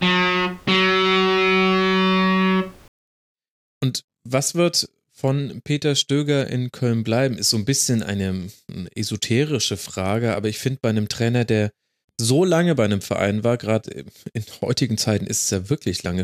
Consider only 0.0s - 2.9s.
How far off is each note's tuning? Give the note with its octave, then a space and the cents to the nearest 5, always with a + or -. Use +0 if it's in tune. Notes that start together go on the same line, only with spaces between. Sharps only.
F#3 -40
F#3 +30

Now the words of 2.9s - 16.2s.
Und was wird von Peter Stöger in Köln bleiben, ist so ein bisschen eine esoterische Frage, aber ich finde bei einem Trainer, der so lange bei einem Verein war, gerade in heutigen Zeiten ist es ja wirklich lange,